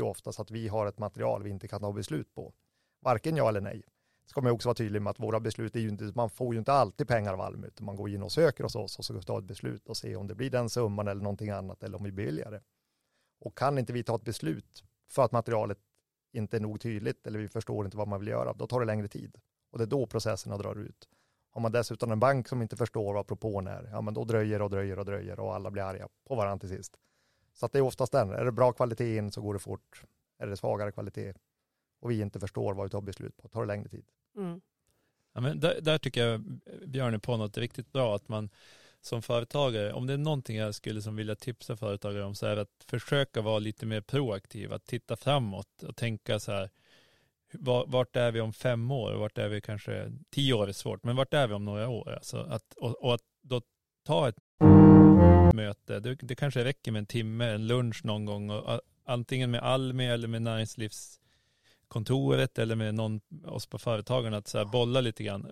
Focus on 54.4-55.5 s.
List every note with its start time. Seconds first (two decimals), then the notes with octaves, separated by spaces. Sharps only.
54.61 G2 D#3
55.18 F2 F3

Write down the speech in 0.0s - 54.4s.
oftast att vi har ett material vi inte kan ta beslut på. Varken ja eller nej. Ska man också vara tydlig med att våra beslut är ju inte, man får ju inte alltid pengar av Almi, utan man går in och söker hos oss och så ska vi ta ett beslut och se om det blir den summan eller någonting annat eller om vi beviljar det. Och kan inte vi ta ett beslut för att materialet inte är nog tydligt eller vi förstår inte vad man vill göra, då tar det längre tid. Och det är då processerna drar ut. Har man dessutom en bank som inte förstår vad propån är, ja men då dröjer och dröjer och dröjer och alla blir arga på varandra till sist. Så att det är oftast den, är det bra kvalitet in så går det fort, är det svagare kvalitet och vi inte förstår vad vi tar beslut på, tar det längre tid. Mm. Ja, men där, där, tycker jag eh, Björn är på något riktigt bra, att man som företagare, om det är någonting jag skulle som vilja tipsa företagare om så är det att försöka vara lite mer proaktiv, att titta framåt och tänka så här, vart är vi om fem år, vart är vi kanske, tio år är svårt, men vart är vi om några år? Alltså att, och, och att då ta ett